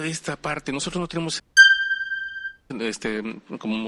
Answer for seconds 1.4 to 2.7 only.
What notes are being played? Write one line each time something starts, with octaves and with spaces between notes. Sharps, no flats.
G6